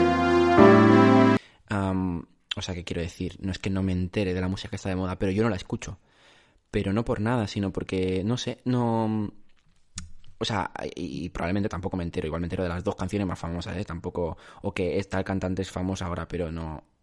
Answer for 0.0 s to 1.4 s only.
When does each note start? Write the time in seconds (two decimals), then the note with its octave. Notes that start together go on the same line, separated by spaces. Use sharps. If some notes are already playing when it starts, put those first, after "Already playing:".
Already playing: F2 E3 A#3 F4
0.27 F4
0.57 A2 G3 D4 E4 G4
0.89 C4